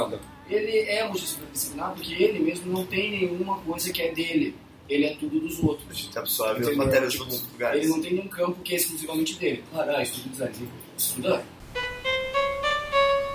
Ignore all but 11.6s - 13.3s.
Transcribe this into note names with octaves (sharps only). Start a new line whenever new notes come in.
B4
C5
C#5
D5
C#5